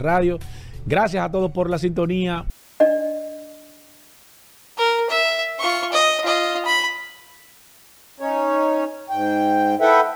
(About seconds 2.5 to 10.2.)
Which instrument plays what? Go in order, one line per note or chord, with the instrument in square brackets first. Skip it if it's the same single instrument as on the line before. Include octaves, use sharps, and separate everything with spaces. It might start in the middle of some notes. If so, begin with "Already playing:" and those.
[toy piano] D4 D5 D#5
[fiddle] A#4
E5
F4 C#6
D#5
F4 D#5
B5
[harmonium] C#4 D#4 C#5
G#2 G5
E4 A4 B4 E5 F#5 G5